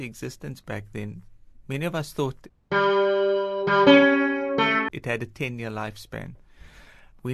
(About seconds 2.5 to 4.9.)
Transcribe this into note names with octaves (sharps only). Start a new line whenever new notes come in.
G3
G3
C#4
A3